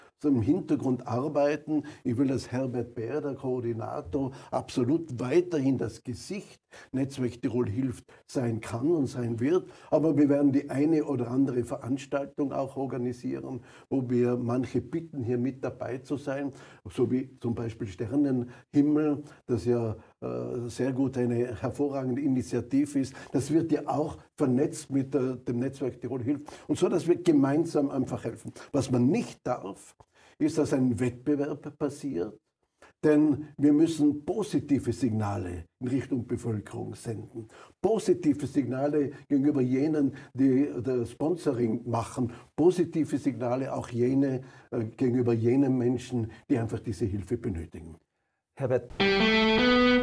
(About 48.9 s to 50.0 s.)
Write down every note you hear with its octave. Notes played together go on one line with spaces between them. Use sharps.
G3
A3
B3